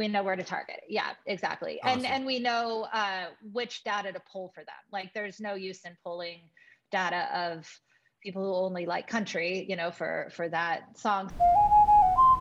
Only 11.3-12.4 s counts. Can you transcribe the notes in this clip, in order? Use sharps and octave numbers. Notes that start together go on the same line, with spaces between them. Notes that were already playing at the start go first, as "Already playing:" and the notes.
F5
G#5
G#5
G#5
F#5
C6